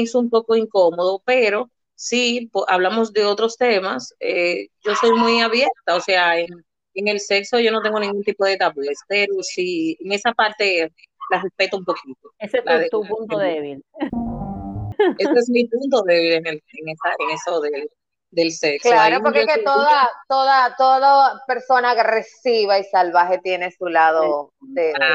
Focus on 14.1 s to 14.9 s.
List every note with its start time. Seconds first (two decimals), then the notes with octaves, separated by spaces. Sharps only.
14.13 A#3
14.26 G1
14.41 G3
14.55 G2
14.75 G#2